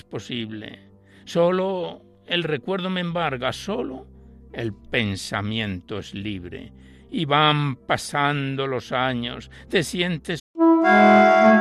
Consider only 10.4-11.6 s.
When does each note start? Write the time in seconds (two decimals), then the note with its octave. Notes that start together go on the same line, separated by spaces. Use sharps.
10.58 E4
10.84 G#3 E4 F#4 F5
11.41 A3